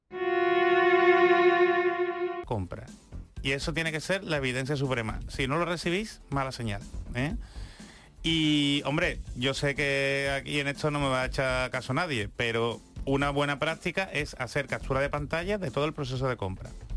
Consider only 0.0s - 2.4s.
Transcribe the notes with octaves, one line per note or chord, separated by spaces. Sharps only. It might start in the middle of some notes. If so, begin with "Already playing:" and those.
F4 F#4